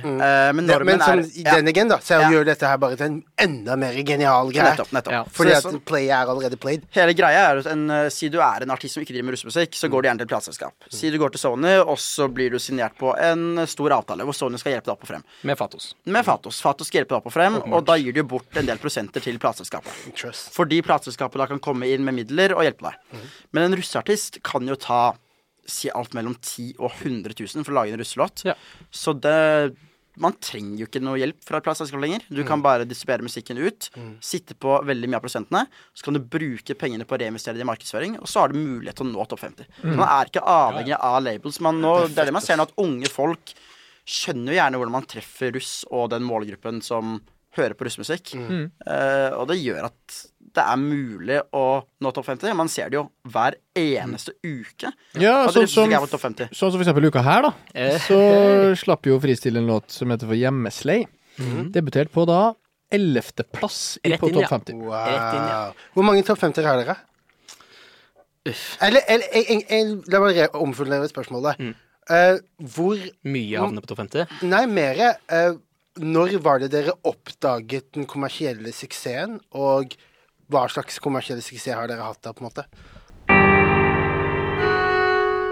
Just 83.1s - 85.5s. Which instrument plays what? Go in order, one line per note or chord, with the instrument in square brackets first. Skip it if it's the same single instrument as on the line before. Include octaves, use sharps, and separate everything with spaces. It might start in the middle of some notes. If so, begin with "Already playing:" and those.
[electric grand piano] G1 E2 G3 [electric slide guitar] G4
[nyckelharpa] F#4 G#4